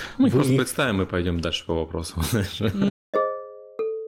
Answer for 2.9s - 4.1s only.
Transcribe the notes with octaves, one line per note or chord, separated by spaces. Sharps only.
G#4 C5 D#5
A4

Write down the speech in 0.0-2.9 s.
Мы их просто представим и пойдем дальше по вопросу.